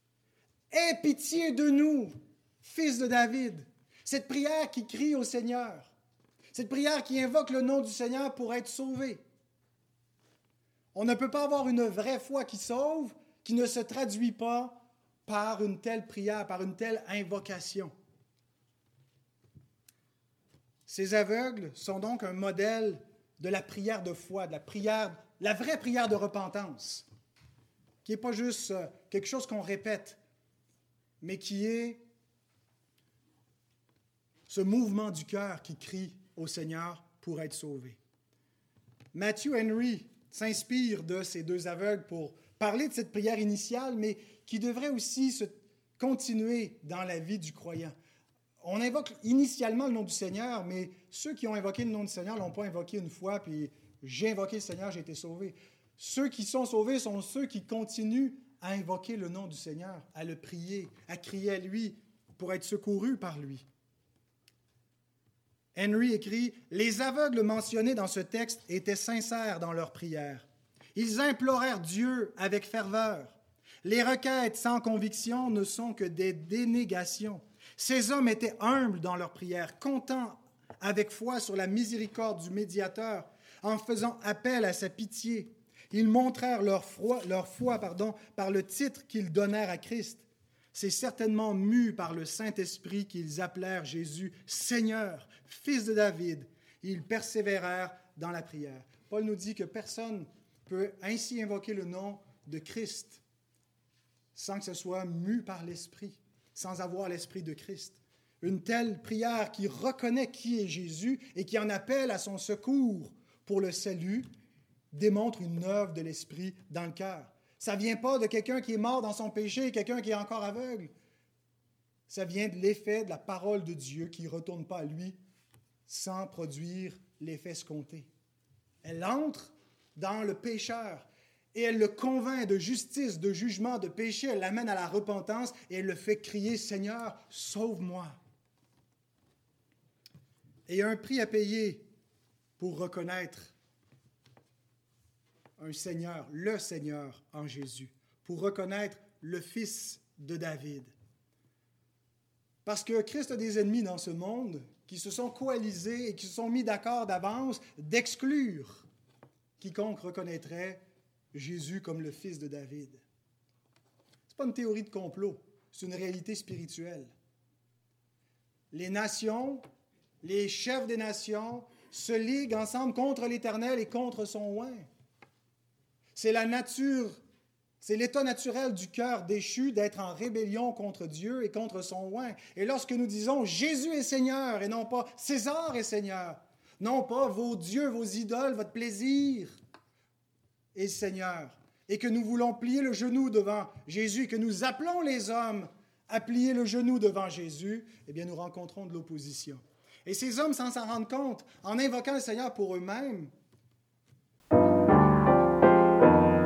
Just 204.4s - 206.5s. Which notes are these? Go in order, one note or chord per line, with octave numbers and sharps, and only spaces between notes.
G2 F3 B3 D#4
D2 D3 G3 D4
F3 C4 G4 D5
F3 G#3 C4 G4 C5
F2 D#3 B3 D#4 B4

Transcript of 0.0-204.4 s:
Aie pitié de nous, fils de David. Cette prière qui crie au Seigneur. Cette prière qui invoque le nom du Seigneur pour être sauvé. On ne peut pas avoir une vraie foi qui sauve qui ne se traduit pas par une telle prière, par une telle invocation. Ces aveugles sont donc un modèle de la prière de foi, de la prière, la vraie prière de repentance, qui n'est pas juste euh, quelque chose qu'on répète, mais qui est ce mouvement du cœur qui crie au Seigneur pour être sauvé. Matthew Henry s'inspire de ces deux aveugles pour parler de cette prière initiale, mais qui devrait aussi se continuer dans la vie du croyant. On invoque initialement le nom du Seigneur, mais ceux qui ont invoqué le nom du Seigneur ne l'ont pas invoqué une fois, puis j'ai invoqué le Seigneur, j'ai été sauvé. Ceux qui sont sauvés sont ceux qui continuent à invoquer le nom du Seigneur, à le prier, à crier à lui pour être secourus par lui. Henry écrit, Les aveugles mentionnés dans ce texte étaient sincères dans leur prière. Ils implorèrent Dieu avec ferveur. Les requêtes sans conviction ne sont que des dénégations. Ces hommes étaient humbles dans leur prière, contents avec foi sur la miséricorde du médiateur, en faisant appel à sa pitié. Ils montrèrent leur foi, par le titre qu'ils donnèrent à Christ. C'est certainement mu par le Saint-Esprit qu'ils appelèrent Jésus Seigneur, Fils de David. Ils persévérèrent dans la prière. Paul nous dit que personne peut ainsi invoquer le nom de Christ sans que ce soit mu par l'Esprit, sans avoir l'Esprit de Christ. Une telle prière qui reconnaît qui est Jésus et qui en appelle à son secours pour le salut démontre une œuvre de l'Esprit dans le cœur. Ça ne vient pas de quelqu'un qui est mort dans son péché, quelqu'un qui est encore aveugle. Ça vient de l'effet de la parole de Dieu qui ne retourne pas à lui sans produire l'effet escompté. Elle entre dans le pécheur et elle le convainc de justice, de jugement, de péché, elle l'amène à la repentance et elle le fait crier, Seigneur, sauve-moi. Et il y a un prix à payer pour reconnaître un Seigneur, le Seigneur en Jésus, pour reconnaître le Fils de David. Parce que Christ a des ennemis dans ce monde qui se sont coalisés et qui se sont mis d'accord d'avance d'exclure quiconque reconnaîtrait Jésus comme le fils de David. Ce n'est pas une théorie de complot, c'est une réalité spirituelle. Les nations, les chefs des nations se liguent ensemble contre l'Éternel et contre son oint. C'est la nature, c'est l'état naturel du cœur déchu d'être en rébellion contre Dieu et contre son oint. Et lorsque nous disons Jésus est Seigneur et non pas César est Seigneur, non pas vos dieux, vos idoles, votre plaisir, et Seigneur, et que nous voulons plier le genou devant Jésus, que nous appelons les hommes à plier le genou devant Jésus, eh bien nous rencontrons de l'opposition. Et ces hommes, sans s'en rendre compte, en invoquant le Seigneur pour eux-mêmes,